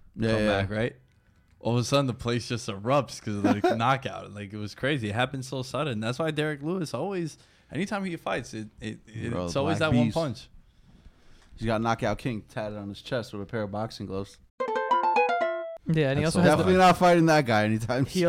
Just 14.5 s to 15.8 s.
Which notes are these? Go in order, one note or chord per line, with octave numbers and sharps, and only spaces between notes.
C5
A4
C5
F4 B5
A5
B4 G#5
F5
F4 E5